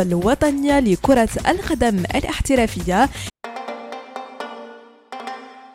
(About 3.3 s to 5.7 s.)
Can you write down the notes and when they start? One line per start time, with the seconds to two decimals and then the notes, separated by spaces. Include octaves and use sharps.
3.44 A#3
3.56 C4
3.68 A#3 D4
3.92 C4
4.16 C4
4.40 A#3 D4
5.12 C4
5.20 A#3
5.27 C4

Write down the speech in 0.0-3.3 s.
الوطنية لكرة القدم الاحترافية